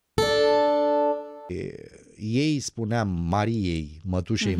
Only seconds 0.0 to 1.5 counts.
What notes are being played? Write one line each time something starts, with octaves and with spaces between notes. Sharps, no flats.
D4 A4